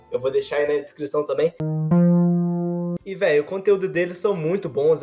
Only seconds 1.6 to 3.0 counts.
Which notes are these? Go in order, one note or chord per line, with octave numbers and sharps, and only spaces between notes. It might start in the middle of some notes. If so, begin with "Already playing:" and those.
Already playing: D#3
F3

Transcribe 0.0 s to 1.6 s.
Eu vou deixar aí na descrição também.